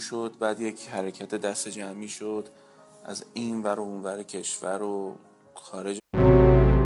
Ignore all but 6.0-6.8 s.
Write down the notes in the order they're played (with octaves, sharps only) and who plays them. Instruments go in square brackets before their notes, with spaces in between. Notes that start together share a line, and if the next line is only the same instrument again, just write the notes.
[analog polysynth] A1 C3 [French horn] F#3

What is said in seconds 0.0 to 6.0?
شد بعد یک حرکت دست جمعی شد از این ور و اون ور کشور و خارج